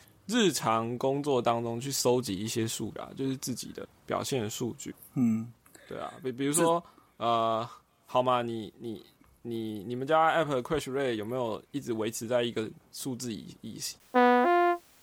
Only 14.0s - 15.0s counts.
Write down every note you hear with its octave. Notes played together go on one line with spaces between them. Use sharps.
B3
F4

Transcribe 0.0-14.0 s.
日常工作当中去收集一些数啦，就是自己的表现的数据。嗯，对啊，比比如说，呃，好嘛？你你 你你们家 App 的 crash rate 有没有一直维持在一个数字以以